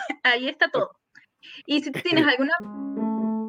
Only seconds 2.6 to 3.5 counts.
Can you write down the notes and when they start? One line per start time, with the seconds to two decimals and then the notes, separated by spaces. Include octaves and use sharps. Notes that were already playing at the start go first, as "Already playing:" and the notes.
Already playing: G#3
2.74 C#4
2.97 A3
3.18 A3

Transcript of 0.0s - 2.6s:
Ahí está todo. Y si tienes alguna